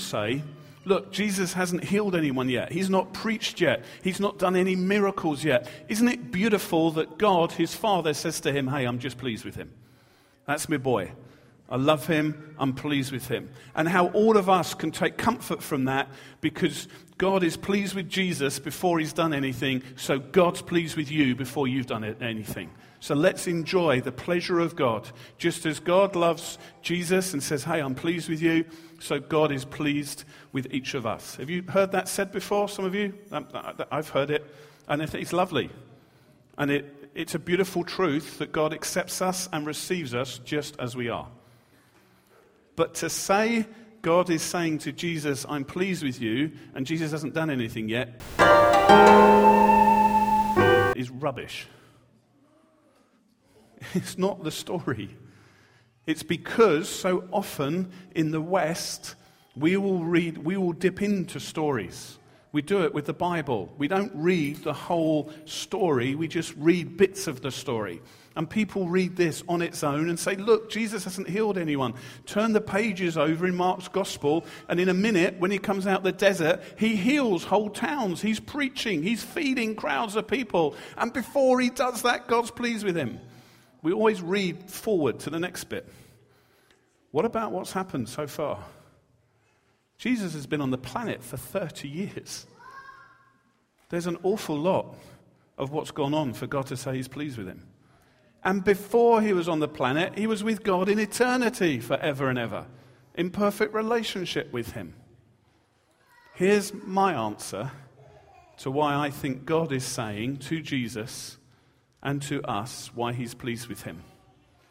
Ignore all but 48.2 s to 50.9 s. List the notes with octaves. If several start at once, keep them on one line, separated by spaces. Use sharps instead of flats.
E4 G4 A#4 C5 D5 F5
G4 D6
G#3 A#4 B4 G5 A5
C3 F3 B3
F#4 G4 B4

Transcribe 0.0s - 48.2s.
say, Look, Jesus hasn't healed anyone yet. He's not preached yet. He's not done any miracles yet. Isn't it beautiful that God, his Father, says to him, Hey, I'm just pleased with him? That's my boy. I love him. I'm pleased with him. And how all of us can take comfort from that because God is pleased with Jesus before he's done anything. So God's pleased with you before you've done anything. So let's enjoy the pleasure of God. Just as God loves Jesus and says, Hey, I'm pleased with you, so God is pleased with each of us. Have you heard that said before, some of you? Um, I've heard it. And it's lovely. And it, it's a beautiful truth that God accepts us and receives us just as we are. But to say God is saying to Jesus, I'm pleased with you, and Jesus hasn't done anything yet,